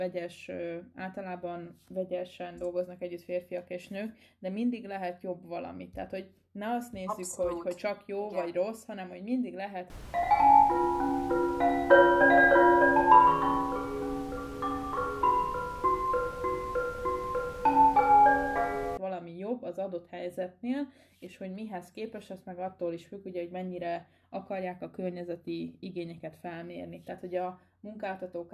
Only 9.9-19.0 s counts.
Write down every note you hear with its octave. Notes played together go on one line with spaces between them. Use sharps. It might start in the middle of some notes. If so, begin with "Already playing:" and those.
F5
F#5
G#5
C#4 A5
F4 B4
C#4
F4 B4
C#4 F5
F4 B4 C#5
C#4 D5
F5
D5
F4 B4 C#5
C#4 D5
A5
G#4 B4 B5
C#6
C#4 C#6
G#4 B4
C#4
B4
G#4
C#4 D6
G#4 B4 C#6
F#4 B5
B4
F#4
B4
F#4
B4
F#4
B4
C#4 A5
G#4 B4 G#5
C#4 D5
G#4 B4 F5